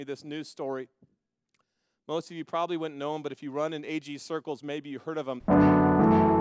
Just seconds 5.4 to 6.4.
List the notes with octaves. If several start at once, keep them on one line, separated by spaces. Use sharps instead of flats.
F#2 D3 B3 D4
F#2 E3 A3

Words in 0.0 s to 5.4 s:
me this news story. Most of you probably wouldn't know him, but if you run in AG circles, maybe you heard of him.